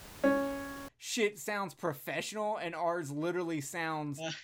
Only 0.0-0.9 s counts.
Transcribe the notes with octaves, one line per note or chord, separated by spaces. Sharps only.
C#4